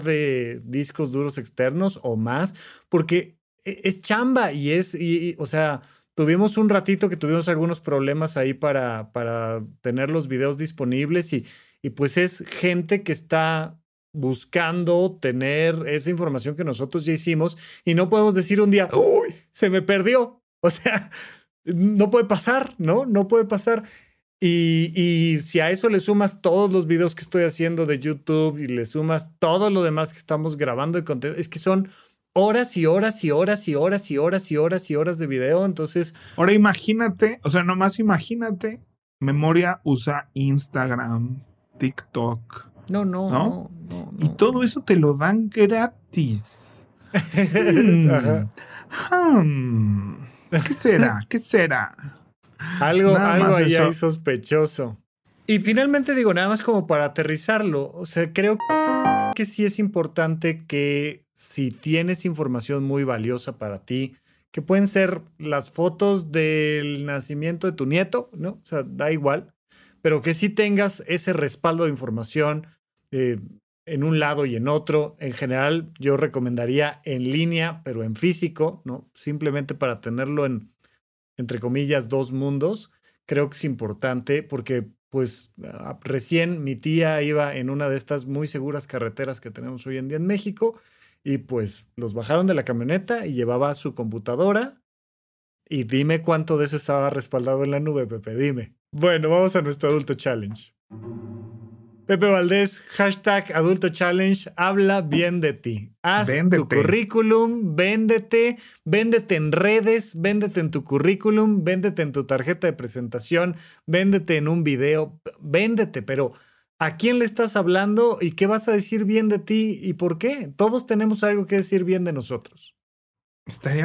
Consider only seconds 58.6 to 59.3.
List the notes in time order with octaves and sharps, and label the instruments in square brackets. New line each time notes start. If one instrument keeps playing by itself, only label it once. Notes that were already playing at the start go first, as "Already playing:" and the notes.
Already playing: [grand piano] A#5
D#4
C4
G#1 G5